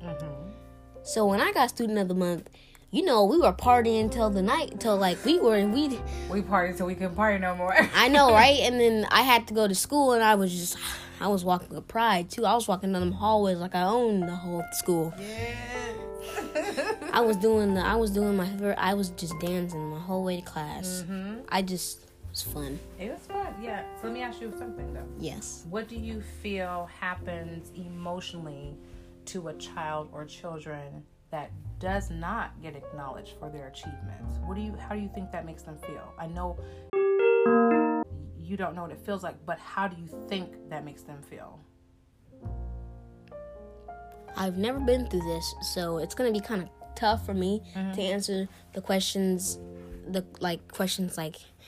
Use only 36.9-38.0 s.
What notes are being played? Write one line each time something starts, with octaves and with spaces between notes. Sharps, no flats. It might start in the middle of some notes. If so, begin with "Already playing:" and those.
G4
A#4
A#3
D#4